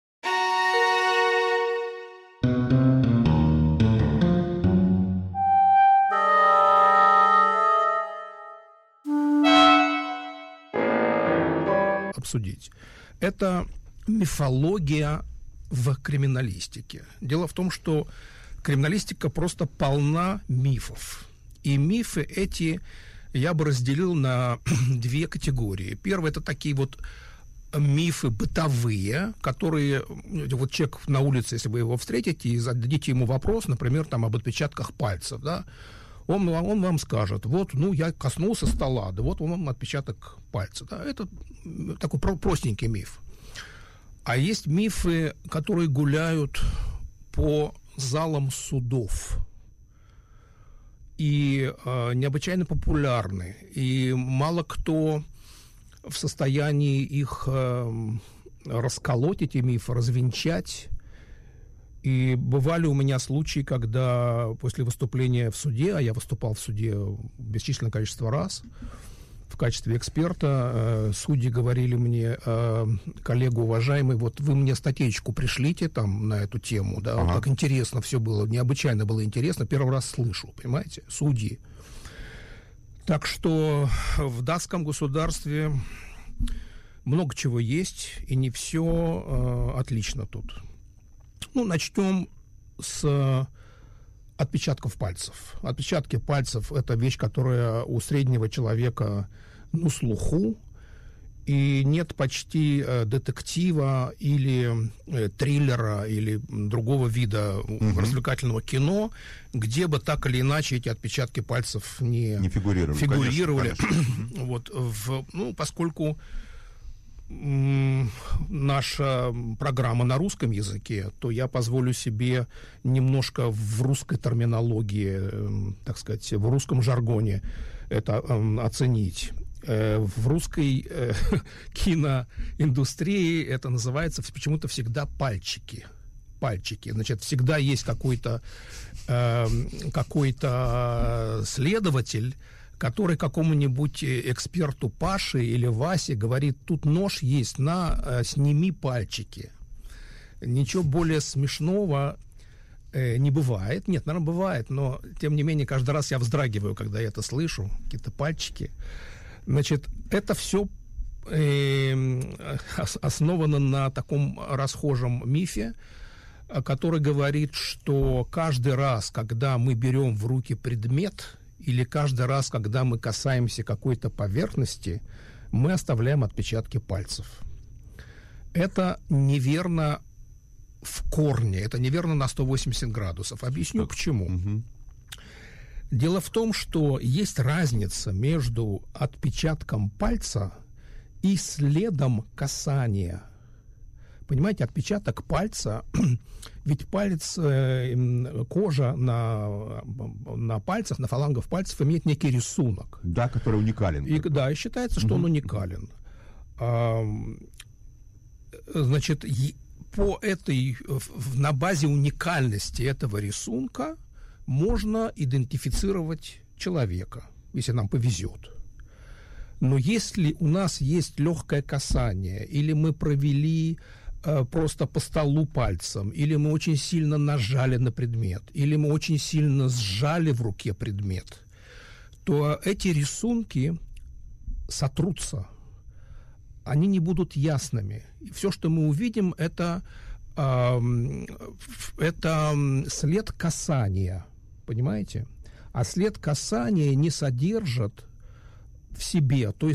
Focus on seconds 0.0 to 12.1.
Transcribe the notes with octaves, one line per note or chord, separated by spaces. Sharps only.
F#4 A#5
A#4
B2
C3
A#2
D#2
A2
D2
F3
F#2
G5
G3 G#4 A4 D#5
E5
D4
B4 C5 E5 F#5
A1 A#3 B3 G#4
F2 D#3 E3
G3 C#5 B5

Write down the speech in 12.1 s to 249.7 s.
обсудить. Это мифология в криминалистике. Дело в том, что криминалистика просто полна мифов. И мифы эти я бы разделил на две категории. Первое это такие вот мифы бытовые, которые вот человек на улице, если вы его встретите и зададите ему вопрос, например, там об отпечатках пальцев, да, он, он вам скажет, вот, ну, я коснулся стола, да вот он вам отпечаток пальца. Да, это такой про- простенький миф. А есть мифы, которые гуляют по залам судов и э, необычайно популярны. И мало кто в состоянии их э, расколоть, эти мифы, развенчать. И бывали у меня случаи, когда после выступления в суде, а я выступал в суде бесчисленное количество раз, в качестве эксперта, э, судьи говорили мне, э, коллега уважаемый, вот вы мне статейку пришлите там на эту тему, да, вот Ага. так интересно все было, необычайно было интересно, первый раз слышу, понимаете, судьи. Так что в датском государстве много чего есть, и не все отлично тут. Ну, начнем с э, отпечатков пальцев. Отпечатки пальцев– это вещь, которая у среднего человека ну, слуху, и нет почти э, детектива или э, триллера или другого вида м, развлекательного кино, где бы так или иначе эти отпечатки пальцев не, Не фигурировали, фигурировали. конечно, вот, в, ну, поскольку наша программа на русском языке, то я позволю себе немножко в русской терминологии, эм, так сказать, в русском жаргоне это эм, оценить. Э, В русской э, киноиндустрии это называется почему-то всегда пальчики. Пальчики. Значит, всегда есть какой-то эм, какой-то следователь, который какому-нибудь э, эксперту Паше или Васе говорит, тут нож есть, на, э, сними пальчики. Ничего более смешного э, не бывает. Нет, наверное, бывает, но тем не менее каждый раз я вздрагиваю, когда я это слышу, какие-то пальчики. Значит, это все основано на таком расхожем мифе, э, который говорит, что каждый раз, когда мы берем в руки предмет, или каждый раз, когда мы касаемся какой-то поверхности, мы оставляем отпечатки пальцев. Это неверно в корне, это неверно на 180 градусов. Объясню почему. Дело в том, что есть разница между отпечатком пальца и следом касания. Понимаете, отпечаток пальца, ведь палец, э, кожа на, на пальцах, на фалангах пальцев имеет некий рисунок. Да, который уникален. И, да, и считается, что он уникален. Ам, значит, по этой, на базе уникальности этого рисунка можно идентифицировать человека, если нам повезет. Но если у нас есть легкое касание, или мы провели э, просто по столу пальцем, или мы очень сильно нажали на предмет, или мы очень сильно сжали в руке предмет, то эти рисунки сотрутся, они не будут ясными. И все, что мы увидим, это, ф- это след касания, понимаете? А след касания не содержит в себе той